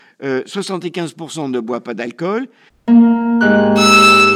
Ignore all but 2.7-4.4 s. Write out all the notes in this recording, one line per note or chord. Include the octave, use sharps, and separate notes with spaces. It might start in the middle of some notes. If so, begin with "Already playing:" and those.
A#3
G#2 G4 F#6
E6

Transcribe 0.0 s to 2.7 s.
75% euh, ne boivent pas d'alcool.